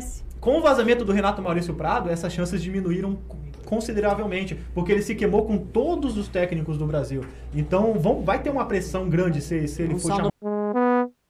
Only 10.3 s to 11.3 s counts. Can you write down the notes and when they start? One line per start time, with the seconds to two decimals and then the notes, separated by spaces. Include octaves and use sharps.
10.43 G#3
10.74 B3